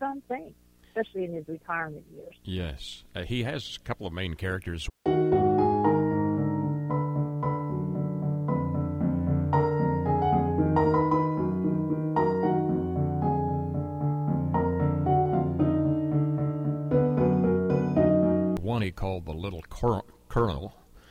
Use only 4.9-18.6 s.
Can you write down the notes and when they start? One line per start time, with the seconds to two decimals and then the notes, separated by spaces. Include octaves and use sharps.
5.06 D#3 F#4 F#5
5.32 G#2 F#4 F#5
5.58 G#2 G#4 G#5
5.84 D#3 A#4 A#5
6.11 G#2
6.37 D3
6.63 D3
6.90 D3 B4 B5
7.16 D3
7.43 D3 B4 B5
7.70 F#2
7.95 D3
8.22 D3
8.48 F2 B4 B5
8.74 D3
9.01 F2
9.27 D3
9.53 D3 A#4 A#5
9.79 F2
10.05 D3 G#4 G#5
10.22 F#5
10.32 F2 G#4 G#5
10.58 D#3
10.76 A#4 A#5
10.84 D#3
10.94 B4 B5
11.11 D#3 B4 B5
11.37 F#2
11.64 D#3
11.90 D#3
12.16 F#2 A#4 A#5
12.43 D#3 F#4 F#5
12.69 F2
12.96 D3
13.22 F2 G#4 G#5
13.48 D3
13.74 D3
14.01 D3
14.28 F2
14.54 F2 A#4 A#5
14.80 D3
15.06 D3 F#4 F#5
15.25 F#5
15.33 F2 F4 F5
15.59 D3 D#4 D#5
15.85 D3
16.12 D3
16.38 D3
16.65 D3
16.91 D3 B3 B4
17.17 F#2 B3 B4
17.43 F#2 A#4
17.70 D3 B3 B4
17.96 F#2 D#4 D#5
18.23 F#2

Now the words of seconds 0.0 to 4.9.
own thing, especially in his retirement years. Yes, uh, he has a couple of main characters.